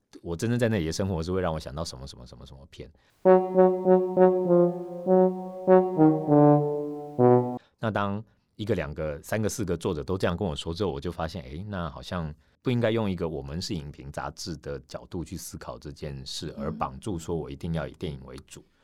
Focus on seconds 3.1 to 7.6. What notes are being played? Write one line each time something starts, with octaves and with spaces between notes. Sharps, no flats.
F#3
F#3
F#3
F#3
F3
F#3
F#3
D#3
D3
B2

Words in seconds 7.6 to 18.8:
那当一个、两个、三个、四个作者都这样跟我说之后，我就发现，哎，那好像不应该用一个我们是影评杂志的角度去思考这件事，而绑住说我一定要以电影为主。